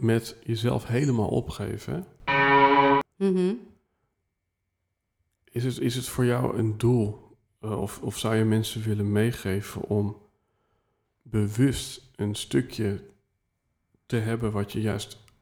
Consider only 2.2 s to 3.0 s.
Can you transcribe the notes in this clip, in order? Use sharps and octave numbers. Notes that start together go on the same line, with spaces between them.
C#3